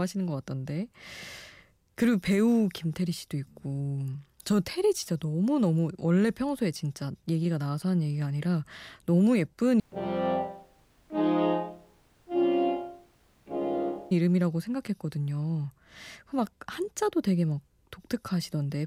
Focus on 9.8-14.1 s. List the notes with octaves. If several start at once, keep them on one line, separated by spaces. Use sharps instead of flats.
F2 C3 G3
F3 G#3 D#4
C3 G3 C#4 F4
G2 D#3 G#3 C#4 F4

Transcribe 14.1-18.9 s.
이름이라고 생각했거든요. 막 한자도 되게 막 독특하시던데